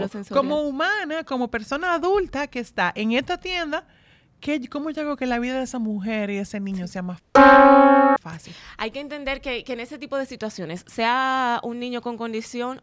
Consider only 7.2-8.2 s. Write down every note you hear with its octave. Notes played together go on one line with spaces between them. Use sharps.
C4 C#4